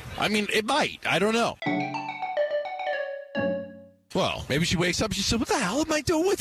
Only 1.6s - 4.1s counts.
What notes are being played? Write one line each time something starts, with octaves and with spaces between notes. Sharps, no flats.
E5
C#3 F#3 A3 D4 F#5
G5
A5
F#5
F#5
D5
D5
F#5
F#5
D5
C#5
G2 F#3 A3 C#4 C#5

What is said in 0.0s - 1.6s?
I mean, it might. I don't know.